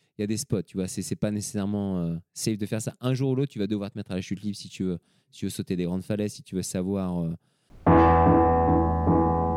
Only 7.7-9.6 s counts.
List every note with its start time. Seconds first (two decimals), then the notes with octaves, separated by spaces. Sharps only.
7.86 E2
8.26 E2
8.67 E2
9.07 E2